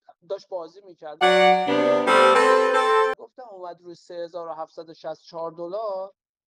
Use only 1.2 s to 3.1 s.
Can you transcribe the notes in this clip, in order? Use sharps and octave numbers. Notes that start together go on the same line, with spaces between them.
F#3 D5 F#5
C3 B3 D4
G3 A3 B3 C4 G4 A4
C4 A4 B4
C4 A4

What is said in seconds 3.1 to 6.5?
گفتم اومد روی 3764 دلار.